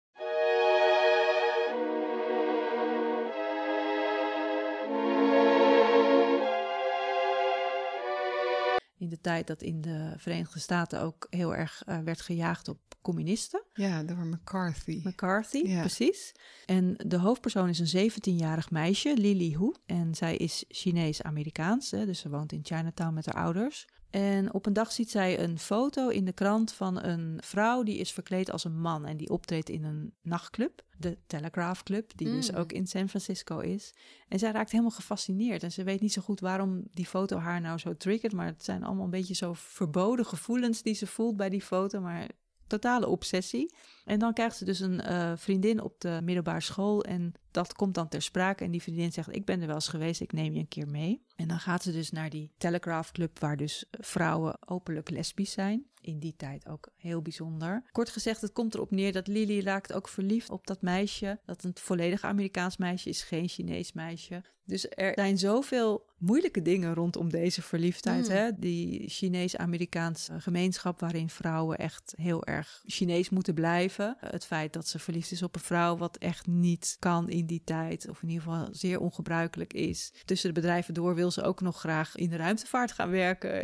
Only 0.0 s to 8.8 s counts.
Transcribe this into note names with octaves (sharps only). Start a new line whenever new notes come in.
F#4 A#4 D#5 G#5
A#3 D#4 F#4 B4
D#4 G#4 C5 E5
A3 C#4 F4 A#4 C#5
G4 C5 F5 G#5
F#4 B4 D5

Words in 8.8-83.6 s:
In de tijd dat in de Verenigde Staten ook heel erg uh, werd gejaagd op communisten. Ja, door McCarthy. McCarthy, ja. precies. En de hoofdpersoon is een 17-jarig meisje, Lily Hu. En zij is Chinees-Amerikaans, dus ze woont in Chinatown met haar ouders. En op een dag ziet zij een foto in de krant van een vrouw die is verkleed als een man en die optreedt in een nachtclub, de Telegraph Club, die dus mm. ook in San Francisco is. En zij raakt helemaal gefascineerd en ze weet niet zo goed waarom die foto haar nou zo triggert, maar het zijn allemaal een beetje zo verboden gevoelens die ze voelt bij die foto, maar totale obsessie. En dan krijgt ze dus een uh, vriendin op de middelbare school en dat komt dan ter sprake. En die vriendin zegt, ik ben er wel eens geweest, ik neem je een keer mee. En dan gaat ze dus naar die Telegraph Club waar dus vrouwen openlijk lesbisch zijn. In die tijd ook heel bijzonder. Kort gezegd, het komt erop neer dat Lily raakt ook verliefd op dat meisje. Dat een volledig Amerikaans meisje is, geen Chinees meisje. Dus er zijn zoveel moeilijke dingen rondom deze verliefdheid. Mm. Hè? Die Chinees-Amerikaanse gemeenschap waarin vrouwen echt heel erg Chinees moeten blijven. Het feit dat ze verliefd is op een vrouw wat echt niet kan in die tijd. Of in ieder geval zeer ongebruikelijk is. Tussen de bedrijven door wil ze ook nog graag in de ruimtevaart gaan werken.